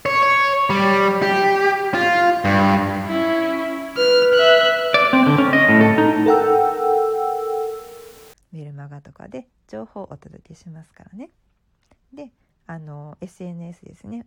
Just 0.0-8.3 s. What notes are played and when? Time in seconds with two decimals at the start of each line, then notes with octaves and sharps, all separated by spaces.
0.06 C#5
0.23 C#5
0.70 G3
1.22 G4
1.94 F4
2.45 G2
3.07 C#4 E4
3.97 B4 F6
4.34 E5 F#6
4.94 D5
5.13 C4
5.26 D3
5.38 C#4
5.53 D#5
5.69 A2
5.81 A4
5.98 D#4
6.26 A4 A#4 F#5 G5 E6